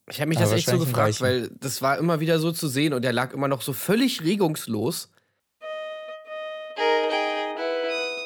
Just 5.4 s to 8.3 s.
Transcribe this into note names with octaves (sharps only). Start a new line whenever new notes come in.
D#5
D#5
D#4 G#4 A#4 D#5
G#4 G5
E4 B4 F#5
D#6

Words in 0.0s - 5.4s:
Ich habe mich Aber das echt so gefragt, weil das war immer wieder so zu sehen und er lag immer noch so völlig regungslos.